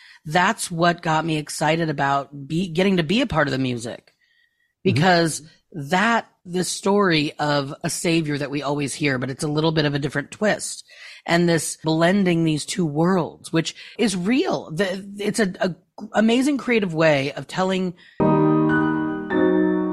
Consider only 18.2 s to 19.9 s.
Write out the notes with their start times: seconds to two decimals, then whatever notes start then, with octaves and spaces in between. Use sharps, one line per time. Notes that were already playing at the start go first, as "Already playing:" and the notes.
Already playing: D#3 G3 A#3 D#4 D#6
18.69 F#6
19.30 F#3 C4 D#4 A6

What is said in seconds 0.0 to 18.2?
that's what got me excited about be, getting to be a part of the music because mm-hmm. that the story of a savior that we always hear, but it's a little bit of a different twist. And this blending these two worlds, which is real. The, it's a, a amazing creative way of telling